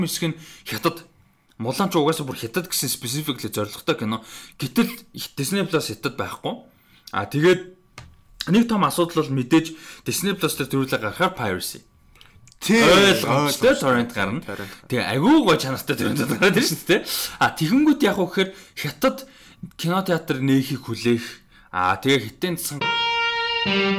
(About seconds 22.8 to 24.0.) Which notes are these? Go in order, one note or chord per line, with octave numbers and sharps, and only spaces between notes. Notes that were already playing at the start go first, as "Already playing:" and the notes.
A#4
G3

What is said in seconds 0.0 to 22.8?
хэсэг нь хятад Мулан ч угаасаа бүр хятад гэсэн specifically зорилготой кино. Гэтэл Disney Plus хятад байхгүй. А тэгээд нэг том асуудал бол мэдээж Disney Plus дээр төрүүлээ гарахаар piracy. Тийм ойлгомжтой torrent гарна. Тэгээ агуу гоо чанартай torrent гараад ирж шүү дээ. А тэгэнгүүт яг уу гэхээр хятад кинотеатр нээхийг хүлээх А тэгээ хитэн засгийн